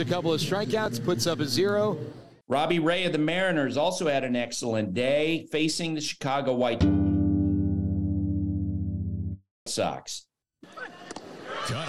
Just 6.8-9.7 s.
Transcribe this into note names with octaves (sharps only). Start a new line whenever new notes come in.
E2 G2 D4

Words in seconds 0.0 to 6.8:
couple of strikeouts, puts up a zero. Robbie Ray of the Mariners also had an excellent day facing the Chicago White